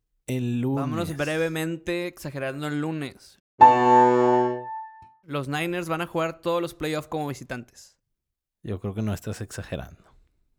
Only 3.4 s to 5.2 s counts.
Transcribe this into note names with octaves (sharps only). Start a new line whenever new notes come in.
B2 A5